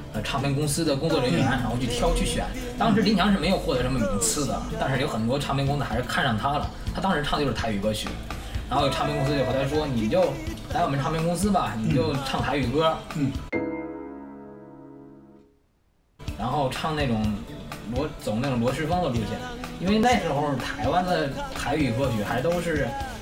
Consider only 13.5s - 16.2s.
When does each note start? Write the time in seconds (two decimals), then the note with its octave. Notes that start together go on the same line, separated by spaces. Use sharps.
13.53 C#2 D#4 E4 B4 C7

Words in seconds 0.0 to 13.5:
呃唱片公司的工作人员，然后去挑去选。当时林强是没有获得什么名次的，但是有很多唱片公司还是看上他了。他当时唱的就是台语歌曲，然后有唱片公司就和他说：“你就来我们唱片公司吧，你就唱台语歌。”嗯，